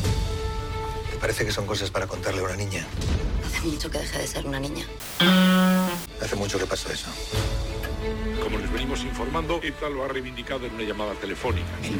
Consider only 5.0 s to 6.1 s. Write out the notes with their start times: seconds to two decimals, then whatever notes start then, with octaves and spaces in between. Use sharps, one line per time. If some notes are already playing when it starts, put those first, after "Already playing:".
5.21 F3
5.26 F#3
5.87 F3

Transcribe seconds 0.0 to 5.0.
Parece que son cosas para contarle a una niña. Hace mucho que dejé de ser una niña.